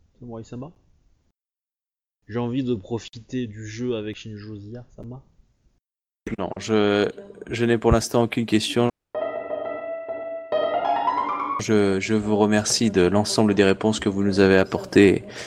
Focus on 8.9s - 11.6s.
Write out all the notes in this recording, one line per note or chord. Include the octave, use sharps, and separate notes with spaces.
D#5
E5
E5
D#5
E5
E5
D#5
E5
F5
G#5
A#5
B5
C6
D6
C#6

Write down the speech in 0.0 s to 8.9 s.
Samurai Sama? J'ai envie de profiter du jeu avec Shinjo Sama. Non, je, je n'ai pour l'instant aucune question.